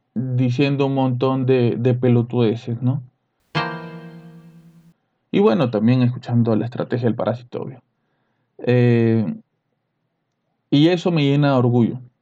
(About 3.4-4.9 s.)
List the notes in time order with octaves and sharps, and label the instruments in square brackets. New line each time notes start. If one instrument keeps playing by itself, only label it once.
[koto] E3 F3 A#3 C5 D#5 G5